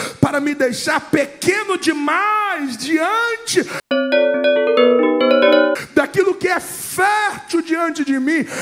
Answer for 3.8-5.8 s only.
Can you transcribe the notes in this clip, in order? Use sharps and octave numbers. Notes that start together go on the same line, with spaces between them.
C4 C#5
F4 A4 D5
C4
D5
F4 A4
A#4
B3 B4
D#4 G4
B3 C5
C#5
D#4 G4 D5
C#5